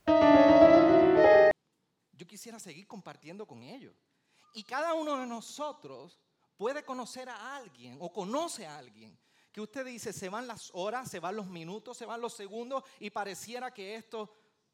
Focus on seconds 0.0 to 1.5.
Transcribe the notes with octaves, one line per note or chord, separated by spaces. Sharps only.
D#4 E5
D4
C#4
D#4
E4
F4
F#4
F#4
A4 D#5
G#4
G4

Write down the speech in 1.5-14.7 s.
Yo quisiera seguir compartiendo con ellos. Y cada uno de nosotros puede conocer a alguien o conoce a alguien que usted dice, se van las horas, se van los minutos, se van los segundos y pareciera que esto